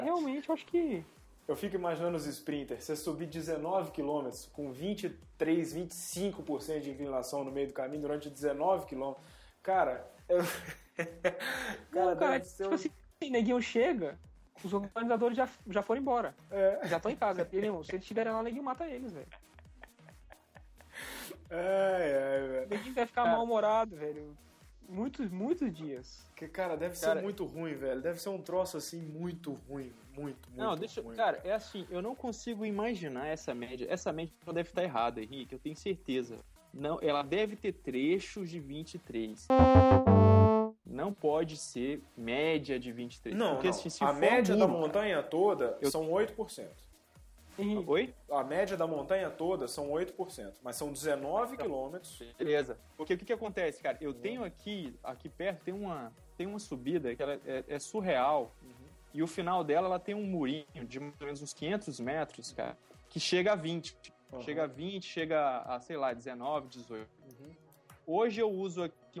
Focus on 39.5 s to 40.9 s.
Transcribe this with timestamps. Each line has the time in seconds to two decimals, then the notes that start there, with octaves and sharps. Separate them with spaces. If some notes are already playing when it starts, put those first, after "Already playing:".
Already playing: C4
39.59 E2
39.75 F#2
39.91 G2
40.07 G2 A3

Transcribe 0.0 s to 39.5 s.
realmente eu acho que. Eu fico imaginando os sprinters, você subir 19 km com 23, 25% de inclinação no meio do caminho durante 19 km. Cara, eu... cara, não, cara, deve ser tipo um... assim, neguinho chega, os organizadores já, já foram embora. É, Já estão em casa. Ele, irmão, se eles estiverem lá, neguinho mata eles, velho. O velho. neguinho vai ficar mal-humorado, velho. Muitos, muitos dias. Que, cara, deve ser Cara, muito ruim, velho. Deve ser um troço assim muito ruim, muito, muito Não, deixa. ruim. Cara, é assim, eu não consigo imaginar essa média. Essa média deve estar errada, Henrique, eu tenho certeza. Não, ela deve ter trechos de 23.